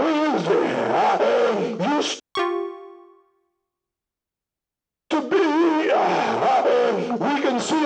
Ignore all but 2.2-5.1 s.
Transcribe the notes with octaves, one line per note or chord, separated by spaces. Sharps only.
F4 G4 C#6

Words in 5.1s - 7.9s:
to be, we can see